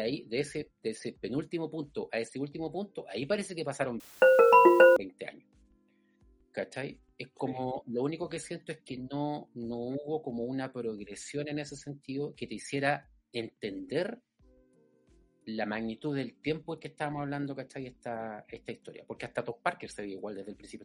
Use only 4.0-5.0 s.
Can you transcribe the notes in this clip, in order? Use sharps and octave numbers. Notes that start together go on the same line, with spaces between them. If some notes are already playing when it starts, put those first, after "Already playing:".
C5
A#4
B5
F4
C5